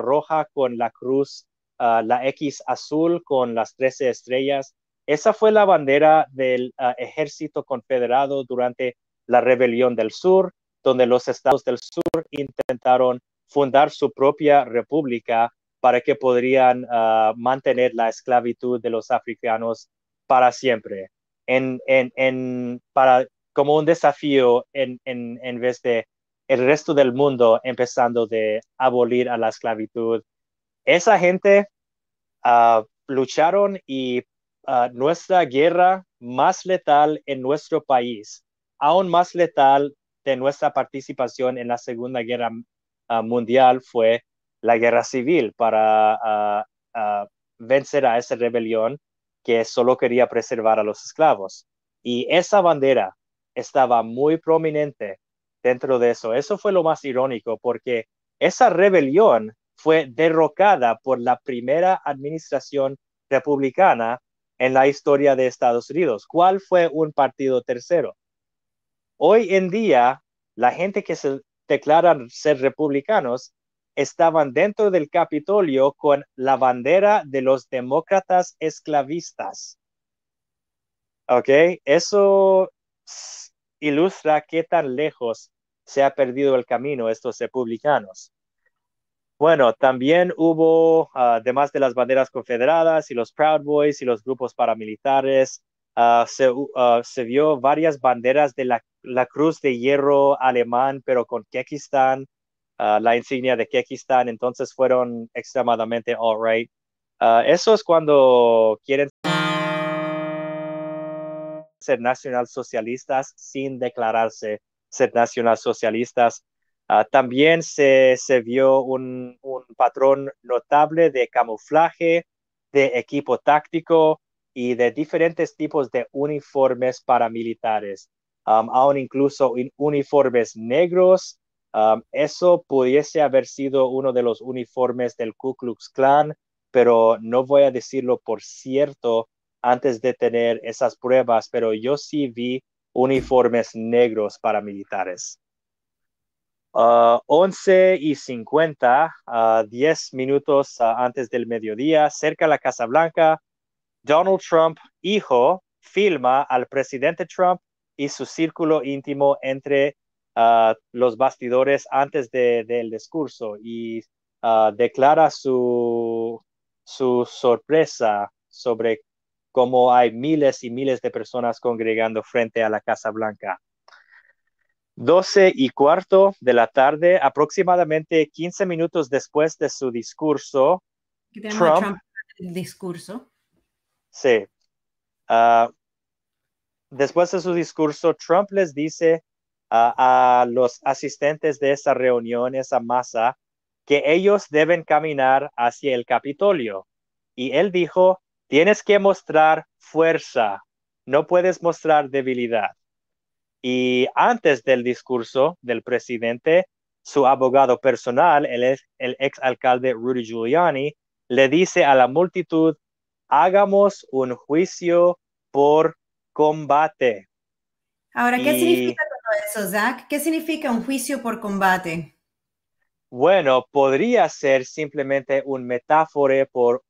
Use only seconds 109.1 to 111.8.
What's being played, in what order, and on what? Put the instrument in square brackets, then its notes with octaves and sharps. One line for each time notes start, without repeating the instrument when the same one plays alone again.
[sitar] D#3 F3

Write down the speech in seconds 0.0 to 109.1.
roja con la cruz, la X azul con las 13 estrellas. Esa fue la bandera del ejército confederado durante la rebelión del sur, donde los estados del sur intentaron fundar su propia república para que podrían mantener la esclavitud de los africanos para siempre. En, como un desafío en, vez de el resto del mundo empezando de abolir la esclavitud. Esa gente uh, lucharon y uh, nuestra guerra más letal en nuestro país, aún más letal de nuestra participación en la Segunda Guerra uh, Mundial fue la guerra civil para vencer a esa rebelión que solo quería preservar a los esclavos. Y esa bandera estaba muy prominente dentro de eso. Eso fue lo más irónico porque esa rebelión fue derrocada por la primera administración republicana en la historia de Estados Unidos. ¿Cuál fue un partido tercero? Hoy en día, la gente que se declaran ser republicanos estaban dentro del Capitolio con la bandera de los demócratas esclavistas. ¿Ok? Eso ilustra qué tan lejos se ha perdido el camino estos republicanos. Bueno, también hubo, ah, además de las banderas confederadas y los Proud Boys y los grupos paramilitares, ah, ah, se, vio varias banderas de la, Cruz de Hierro alemán, pero con Kekistán, la insignia de Kekistán, entonces fueron extremadamente all right. eso es cuando quieren